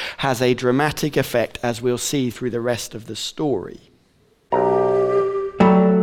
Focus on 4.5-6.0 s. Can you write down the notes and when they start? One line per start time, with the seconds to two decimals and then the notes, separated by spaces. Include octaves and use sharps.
4.52 B1 G4 A#5
5.60 F#3 G3 A3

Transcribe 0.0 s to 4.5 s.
has a dramatic effect, as we'll see through the rest of the story.